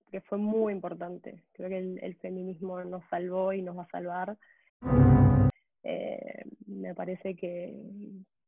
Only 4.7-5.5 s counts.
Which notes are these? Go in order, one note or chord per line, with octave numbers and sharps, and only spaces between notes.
G1 C2 G#2 C#3 B3 C4